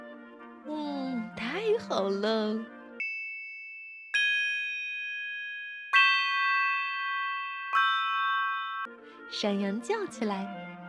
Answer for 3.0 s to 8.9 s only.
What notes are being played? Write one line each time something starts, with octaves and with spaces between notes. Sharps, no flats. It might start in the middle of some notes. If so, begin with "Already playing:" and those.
Already playing: C#7 E7
G#6 D#7 G7
C#6 G6 B6 E7 G7
C#6 E6 G6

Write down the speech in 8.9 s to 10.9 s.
山羊叫起来。